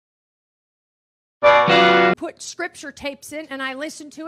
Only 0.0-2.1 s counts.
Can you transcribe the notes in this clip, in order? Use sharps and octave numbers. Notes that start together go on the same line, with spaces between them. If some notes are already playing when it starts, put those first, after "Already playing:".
B2 D5
C#3 F#3 B3 F4 F#4 D5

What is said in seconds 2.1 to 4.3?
put scripture tapes in and I listen to